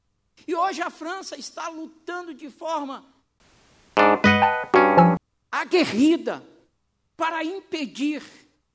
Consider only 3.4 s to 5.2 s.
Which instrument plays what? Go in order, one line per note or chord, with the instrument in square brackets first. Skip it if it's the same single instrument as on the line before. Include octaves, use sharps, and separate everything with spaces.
[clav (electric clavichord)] G#2 D4
[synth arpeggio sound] G2 G#3 [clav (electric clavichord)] B4 D#5 F#5
[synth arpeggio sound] G5 A5
[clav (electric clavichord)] G2 C#4 [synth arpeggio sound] F#4
[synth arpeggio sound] F3 G#5 E6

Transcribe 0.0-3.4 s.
E hoje a França está lutando de forma